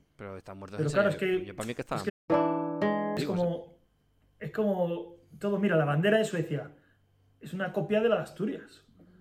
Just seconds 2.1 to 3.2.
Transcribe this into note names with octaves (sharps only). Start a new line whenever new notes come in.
E3 D4 E4
G#3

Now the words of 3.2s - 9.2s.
es ¿eh? como. Es como. Todo, mira, la bandera de Suecia es una copia de la de Asturias.